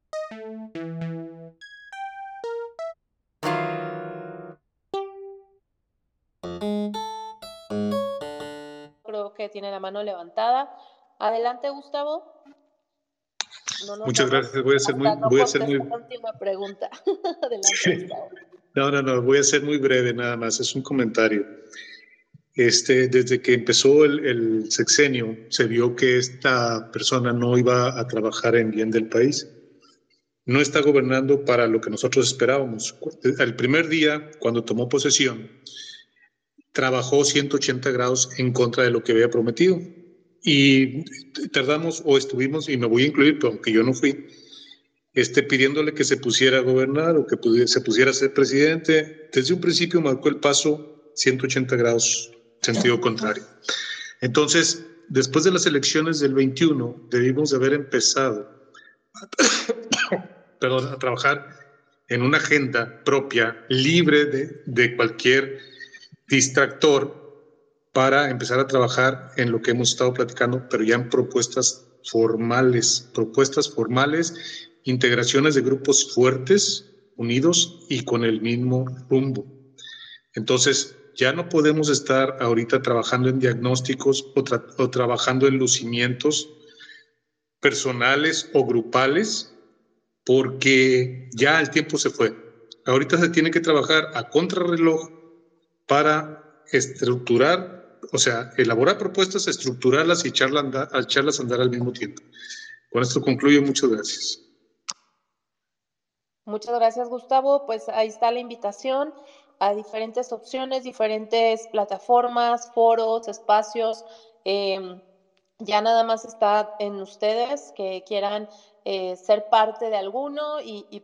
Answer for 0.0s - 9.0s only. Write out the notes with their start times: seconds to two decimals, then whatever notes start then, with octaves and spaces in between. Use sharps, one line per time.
0.13 D#5
0.31 A3
0.75 E3
1.01 E3
1.61 G#6
1.92 G5
2.44 A#4
2.79 E5
3.43 D#3 E3 F#3 F4
4.94 G4
6.44 F2
6.61 G#3
6.94 A4
7.42 E5
7.70 G#2
7.92 C#5
8.21 D3
8.40 D3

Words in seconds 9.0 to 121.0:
creo que tiene la mano levantada. Adelante, Gustavo. Muchas gracias. Voy a ser muy, voy a ser muy. Última pregunta. no, no, no. Voy a ser muy breve nada más. Es un comentario. Este, desde que empezó el, el sexenio, se vio que esta persona no iba a trabajar en bien del país. No está gobernando para lo que nosotros esperábamos. El primer día, cuando tomó posesión, trabajó 180 grados en contra de lo que había prometido y tardamos o estuvimos, y me voy a incluir, aunque yo no fui, este, pidiéndole que se pusiera a gobernar o que se pusiera a ser presidente. Desde un principio marcó el paso 180 grados, sentido contrario. Entonces, después de las elecciones del 21, debimos de haber empezado perdón, a trabajar en una agenda propia, libre de, de cualquier distractor para empezar a trabajar en lo que hemos estado platicando, pero ya en propuestas formales, propuestas formales, integraciones de grupos fuertes, unidos y con el mismo rumbo. Entonces, ya no podemos estar ahorita trabajando en diagnósticos o, o trabajando en lucimientos personales o grupales, porque ya el tiempo se fue. Ahorita se tiene que trabajar a contrarreloj para estructurar o sea, elaborar propuestas, estructurarlas y echarlas, echarlas a andar al mismo tiempo. Con esto concluyo. Muchas gracias. Muchas gracias, Gustavo. Pues ahí está la invitación a diferentes opciones, diferentes plataformas, foros, espacios. Em, ya nada más está en ustedes que quieran eh, ser parte de alguno y,